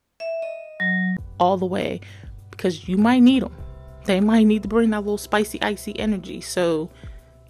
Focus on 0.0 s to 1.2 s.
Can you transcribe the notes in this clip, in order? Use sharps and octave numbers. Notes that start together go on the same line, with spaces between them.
E5
D#5
F#3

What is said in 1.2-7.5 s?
all the way because you might need them. They might need to bring that little spicy, icy energy. So